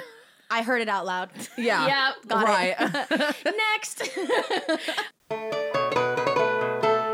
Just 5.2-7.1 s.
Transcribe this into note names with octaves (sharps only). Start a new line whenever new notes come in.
A3
A3 D5
B2 C#5
C#5
B2 B4
B2 B4
C#5
A3 B4
B2
A3 A4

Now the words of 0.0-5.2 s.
I heard it out loud. yeah, Yep, got right. Next.